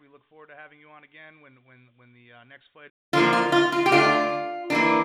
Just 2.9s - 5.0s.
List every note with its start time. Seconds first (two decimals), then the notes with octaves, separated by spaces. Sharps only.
3.13 D3 F3 A#3 F4
3.33 F4
3.52 F4
3.72 F4
3.86 G4
3.91 D3 A3 D4 F4
4.70 E3 A#3 D4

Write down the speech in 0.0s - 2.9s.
We look forward to having you on again when when when the uh, next fight